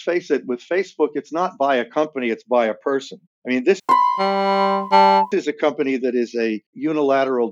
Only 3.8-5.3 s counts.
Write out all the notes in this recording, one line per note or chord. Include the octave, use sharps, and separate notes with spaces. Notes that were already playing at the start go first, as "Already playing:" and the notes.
B5 C6
G3
G3 A5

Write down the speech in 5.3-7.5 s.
is a company that is a unilateral